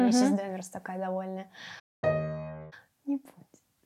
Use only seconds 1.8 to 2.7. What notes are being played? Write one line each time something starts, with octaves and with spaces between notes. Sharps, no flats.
D#2 D#5